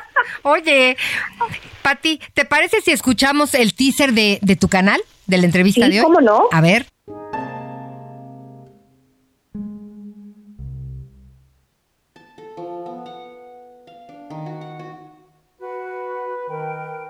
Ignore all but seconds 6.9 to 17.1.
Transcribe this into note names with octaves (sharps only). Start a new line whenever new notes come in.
D#4 G#4
C3 G#3 A#3 C4 A5
G#3
C2
A5
A4
F3
B3
F#5
F5
D4
D#3
F#4
F#5
F#4
F#4 B4
B4
D#3 A#4 B4 G5